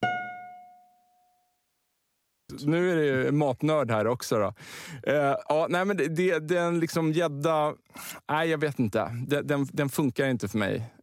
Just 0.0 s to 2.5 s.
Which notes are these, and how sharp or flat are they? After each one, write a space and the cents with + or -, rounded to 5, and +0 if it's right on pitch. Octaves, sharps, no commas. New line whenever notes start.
F#5 -40